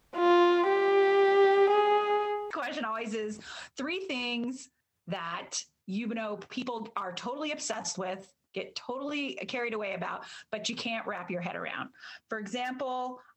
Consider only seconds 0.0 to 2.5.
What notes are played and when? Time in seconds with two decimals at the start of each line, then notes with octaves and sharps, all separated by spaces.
0.17 F4
0.68 G4
1.70 G#4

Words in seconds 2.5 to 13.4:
question always is three things that you know people are totally obsessed with, get totally carried away about, but you can't wrap your head around. For example,